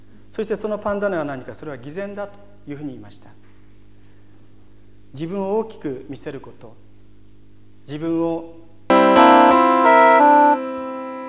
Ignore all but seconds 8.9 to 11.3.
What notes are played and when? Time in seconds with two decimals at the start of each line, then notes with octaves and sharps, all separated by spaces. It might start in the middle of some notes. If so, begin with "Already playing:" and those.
Already playing: G3 C4 E4
9.16 A#3 C4 D4 E4
9.51 C4 E4 F4
9.84 A#4 E5
10.19 D4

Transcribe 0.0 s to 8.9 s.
そしてそのパンダネは何か。それは偽善だというふうに言いました。自分を大きく見せること。自分を